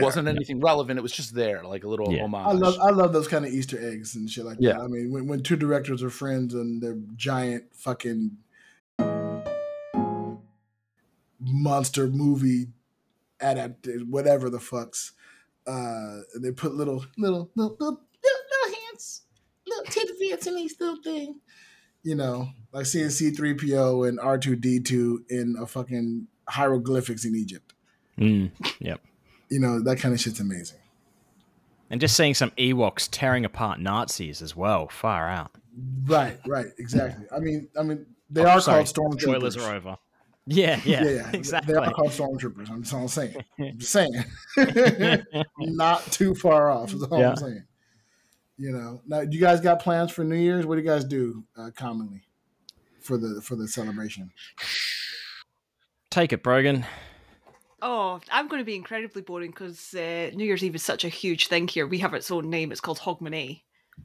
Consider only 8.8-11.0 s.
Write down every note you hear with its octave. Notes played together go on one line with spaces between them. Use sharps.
A2 E3 G#3 D#5
D5
A2 F3 G#3 G#5